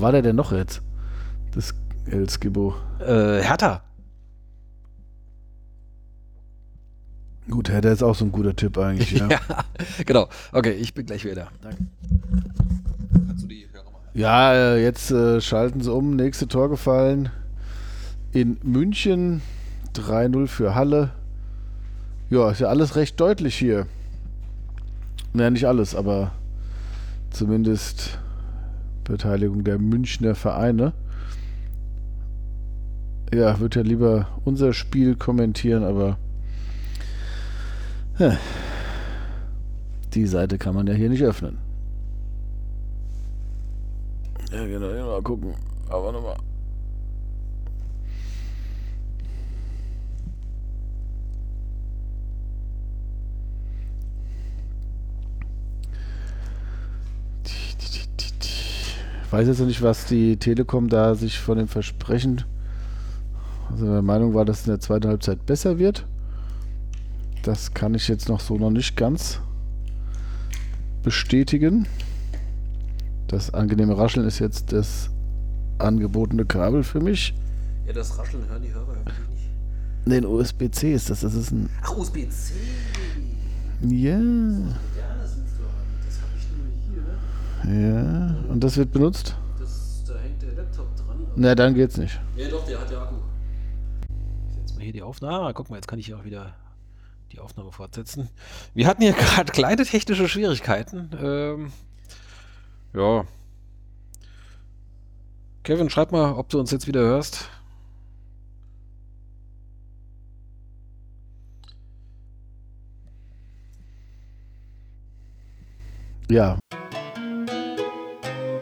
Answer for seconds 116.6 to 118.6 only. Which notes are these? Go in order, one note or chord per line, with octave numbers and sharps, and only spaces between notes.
E3 F#3
D3 E5
A#3
B3 E4
G#4 B4
C3 C4 D#4